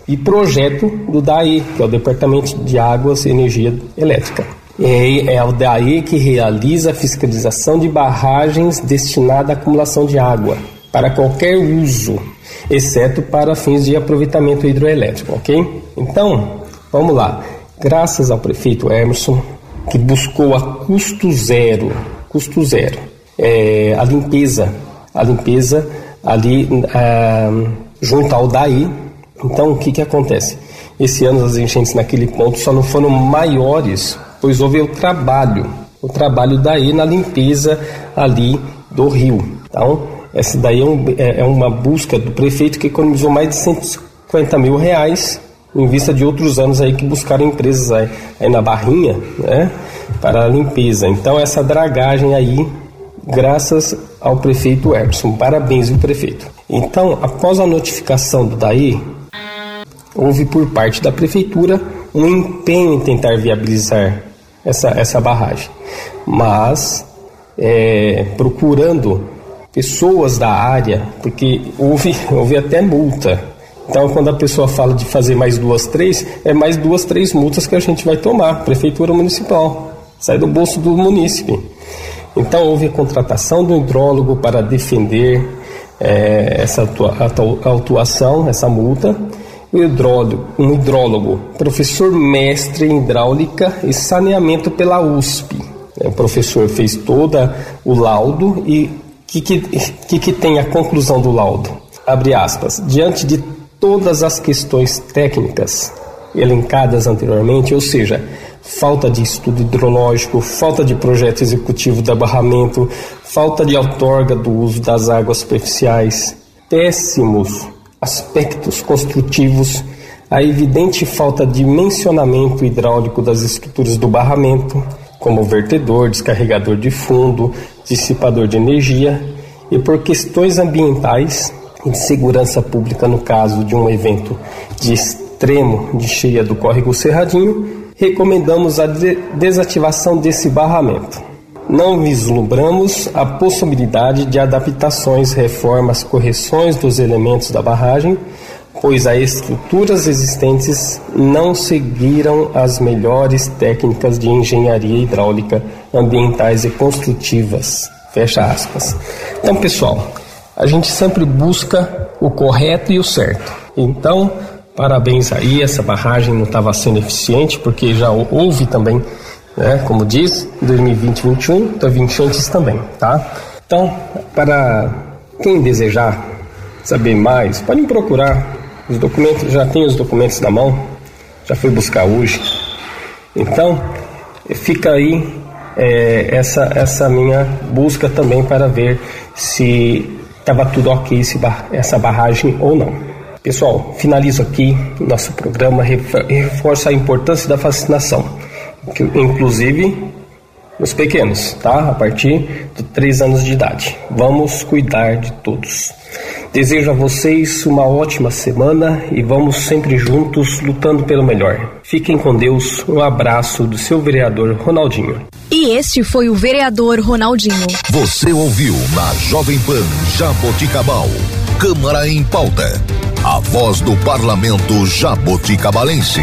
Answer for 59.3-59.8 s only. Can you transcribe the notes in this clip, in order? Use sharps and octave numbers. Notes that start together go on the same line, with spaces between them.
G#3